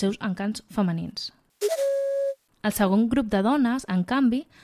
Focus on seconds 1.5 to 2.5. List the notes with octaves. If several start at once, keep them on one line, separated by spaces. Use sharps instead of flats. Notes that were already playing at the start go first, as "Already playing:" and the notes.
G#4
E5
C#5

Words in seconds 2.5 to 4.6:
El segon grup de dones, en canvi,